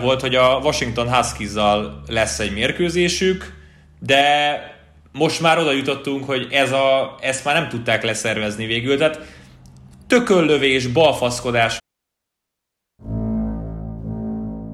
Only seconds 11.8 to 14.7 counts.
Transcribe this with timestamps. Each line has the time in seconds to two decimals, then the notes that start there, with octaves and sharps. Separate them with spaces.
13.04 A1
14.00 A1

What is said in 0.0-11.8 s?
volt, hogy a Washington huskies lesz egy mérkőzésük, de most már oda jutottunk, hogy ez a, ezt már nem tudták leszervezni végül, tehát tököllövés, balfaszkodás